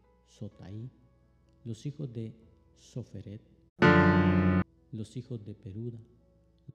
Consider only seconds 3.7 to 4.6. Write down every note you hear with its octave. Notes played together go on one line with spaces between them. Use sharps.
F#2 D3 F3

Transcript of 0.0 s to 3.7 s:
Sotaí, los hijos de Soferet,